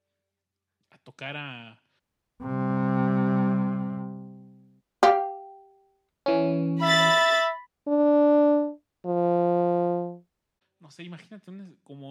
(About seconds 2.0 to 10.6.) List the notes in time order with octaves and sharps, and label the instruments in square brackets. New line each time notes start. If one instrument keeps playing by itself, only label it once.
[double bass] C3 G3
[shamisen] G4 F5
[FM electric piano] E3 C#4
[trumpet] E5 [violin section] B5 A6
[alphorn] D4
F3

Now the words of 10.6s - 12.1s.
no sé, imagínate un- como